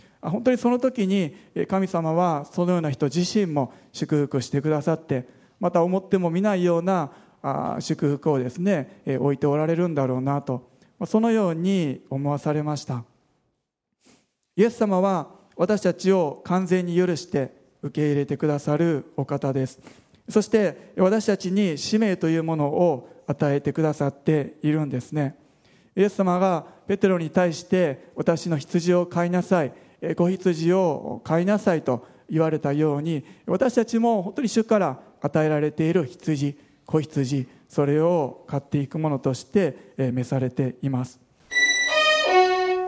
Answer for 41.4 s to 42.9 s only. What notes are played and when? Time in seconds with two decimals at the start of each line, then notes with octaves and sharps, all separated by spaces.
41.53 B6
41.92 D#5
42.28 F#4